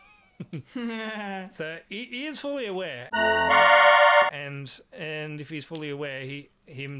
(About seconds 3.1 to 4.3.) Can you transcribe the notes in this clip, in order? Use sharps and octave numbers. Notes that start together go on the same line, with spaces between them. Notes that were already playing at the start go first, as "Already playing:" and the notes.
F2 A3 A#5 F#6
D5 F5 F#5 A#5 C6 C#6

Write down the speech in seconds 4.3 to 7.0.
and and if he's fully aware, he him